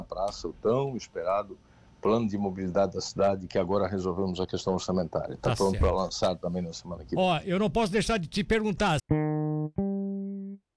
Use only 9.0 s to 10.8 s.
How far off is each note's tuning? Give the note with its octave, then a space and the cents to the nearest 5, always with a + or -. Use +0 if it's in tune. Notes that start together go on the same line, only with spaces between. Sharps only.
D#3 -35
G3 +5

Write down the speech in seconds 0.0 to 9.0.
praça o tão esperado plano de mobilidade da cidade, que agora resolvemos a questão orçamentária. Está tá pronto para lançar também na semana que vem. Ó, eu não posso deixar de te perguntar,